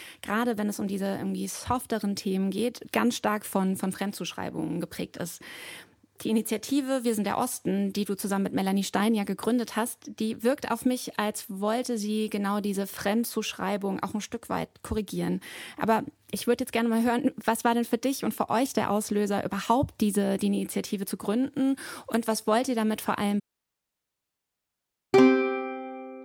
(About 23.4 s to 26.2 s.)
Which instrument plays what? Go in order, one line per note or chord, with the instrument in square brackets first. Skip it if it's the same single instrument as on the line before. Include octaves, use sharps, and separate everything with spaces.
[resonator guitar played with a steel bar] C4 G4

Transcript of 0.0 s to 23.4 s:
gerade wenn es um diese irgendwie softeren Themen geht, ganz stark von, von Fremdzuschreibungen geprägt ist. Die Initiative Wir sind der Osten, die du zusammen mit Melanie Stein ja gegründet hast, die wirkt auf mich, als wollte sie genau diese Fremdzuschreibung auch ein Stück weit korrigieren. Aber ich würde jetzt gerne mal hören, was war denn für dich und für euch der Auslöser, überhaupt diese die Initiative zu gründen und was wollt ihr damit vor allem